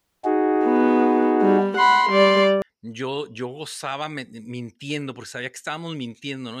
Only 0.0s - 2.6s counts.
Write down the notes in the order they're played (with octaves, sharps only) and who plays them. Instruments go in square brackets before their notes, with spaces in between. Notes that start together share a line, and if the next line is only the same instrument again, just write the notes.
[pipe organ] D#4 F#4 G#4
[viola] B3
G3
[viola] F#5 B5 [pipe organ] C6
[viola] G3 D5